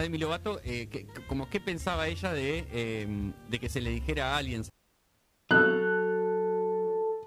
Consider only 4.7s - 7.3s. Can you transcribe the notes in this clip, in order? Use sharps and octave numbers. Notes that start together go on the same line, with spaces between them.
F#3 A4 F#6